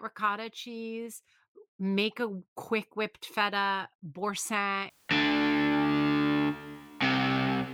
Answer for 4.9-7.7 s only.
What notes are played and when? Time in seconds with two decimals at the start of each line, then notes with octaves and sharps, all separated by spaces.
5.11 D2 D3
7.02 C2 C3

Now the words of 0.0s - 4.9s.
ricotta cheese, make a quick whipped feta, boursin